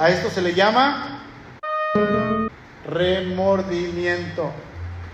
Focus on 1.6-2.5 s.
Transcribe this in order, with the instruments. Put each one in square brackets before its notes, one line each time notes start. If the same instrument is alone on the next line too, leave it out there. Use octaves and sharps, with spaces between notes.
[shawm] D#5
[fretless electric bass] G#3
E1 A3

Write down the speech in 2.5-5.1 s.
remordimiento.